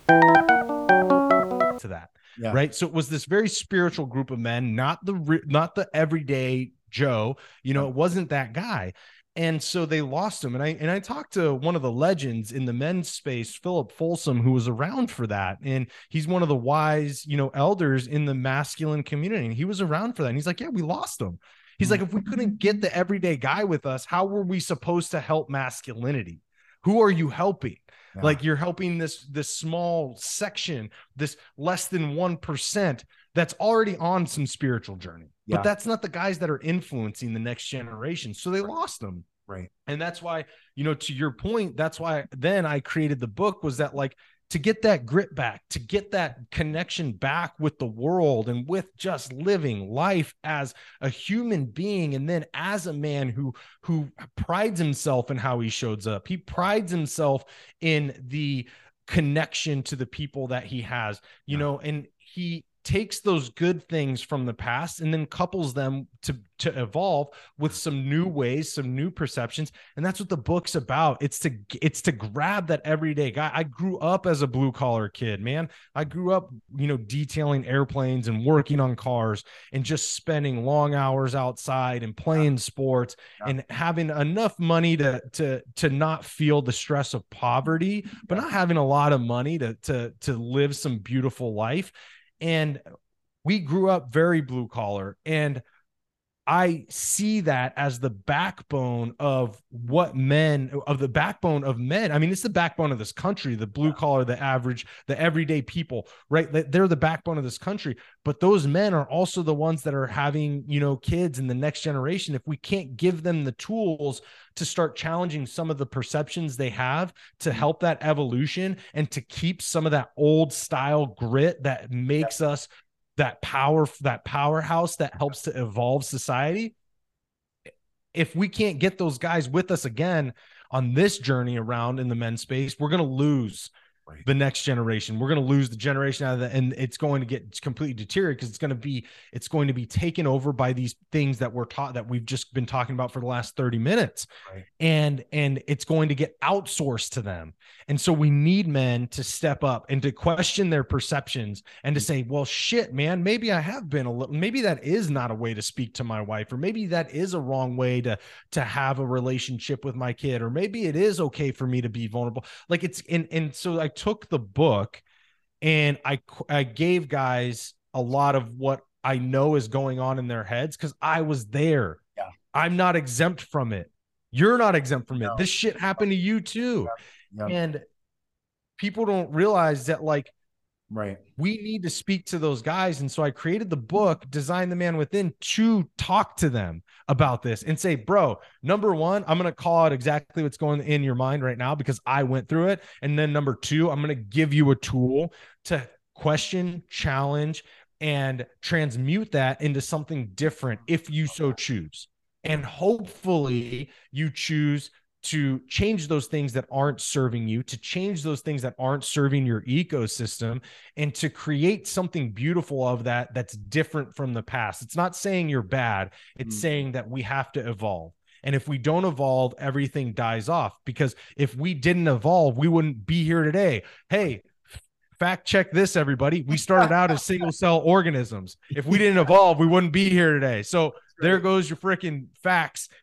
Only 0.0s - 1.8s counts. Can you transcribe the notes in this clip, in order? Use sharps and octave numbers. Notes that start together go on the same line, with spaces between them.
E3 G5
A#5
E4
G5
A#3 F#5
D4
F#3 G5
C#4
F#3 E5
B3
E5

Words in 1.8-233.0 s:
to that Yeah. right so it was this very spiritual group of men not the not the everyday joe you know it wasn't that guy and so they lost him. And i and i talked to one of the legends in the men's space philip folsom who was around for that. And he's one of the wise you know elders in the masculine community. And he was around for that. And he's like yeah we lost him. He's like hmm. if we couldn't get the everyday guy with us how were we supposed to help masculinity? Who are you helping? Yeah. like you're helping this this small section this less than 1% that's already on some spiritual journey. Yeah. but that's not the guys that are influencing the next generation. So they lost them right. and that's why you know to your point that's why then i created the book was that like to get that grit back, to get that connection back with the world and with just living life as a human being and then as a man who who prides himself in how he shows up. He prides himself in the connection to the people that he has, you know, and he takes those good things from the past and then couples them to to evolve with some new ways some new perceptions. And that's what the book's about. It's to it's to grab that everyday guy. I grew up as a blue collar kid man. I grew up you know detailing airplanes and working on cars and just spending long hours outside and playing yeah. sports yeah. and having enough money to to to not feel the stress of poverty but not having a lot of money to to to live some beautiful life and we grew up very blue collar. And I see that as the backbone of what men of the backbone of men. I mean, it's the backbone of this country, the blue collar, the average, the everyday people, right? They're the backbone of this country. But those men are also the ones that are having, you know, kids in the next generation. If we can't give them the tools to start challenging some of the perceptions they have to mm-hmm. help that evolution and to keep some of that old style grit that makes us that power that powerhouse that helps to evolve society. If we can't get those guys with us again on this journey around in the men's space we're going to lose right. the next generation. We're going to lose the generation out of that, and it's going to get completely deteriorated because it's going to be it's going to be taken over by these things that we're taught that we've just been talking about for the last 30 minutes. Right. And and it's going to get outsourced to them. And so we need men to step up and to question their perceptions and to hmm. say, well, shit, man, maybe I have been a little maybe that is not a way to speak to my wife, or maybe that is a wrong way to to have a relationship with my kid, or maybe it is okay for me to be vulnerable. Like it's and and so I took the book and I I gave guys a lot of what I know is going on in their heads because I was there. Yeah. I'm not exempt from it. You're not exempt from no. it. This shit happened to you too. Yeah. Yeah. And people don't realize that like Right. We need to speak to those guys. And so I created the book, Design the Man Within, to talk to them about this and say, bro, number one, I'm going to call out exactly what's going in your mind right now because I went through it. And then number two, I'm going to give you a tool to question, challenge, and transmute that into something different if you so choose. And hopefully you choose to change those things that aren't serving you, to change those things that aren't serving your ecosystem, and to create something beautiful of that that's different from the past. It's not saying you're bad, it's mm-hmm. saying that we have to evolve. And if we don't evolve, everything dies off. Because if we didn't evolve, we wouldn't be here today. Hey, fact check this, everybody. We started out as single cell organisms. If we didn't evolve, we wouldn't be here today. So there goes your freaking facts.